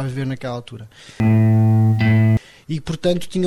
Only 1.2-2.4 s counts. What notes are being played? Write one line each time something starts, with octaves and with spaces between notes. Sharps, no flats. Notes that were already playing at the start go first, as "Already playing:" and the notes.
Already playing: A2
A2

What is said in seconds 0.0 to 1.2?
a viver naquela altura.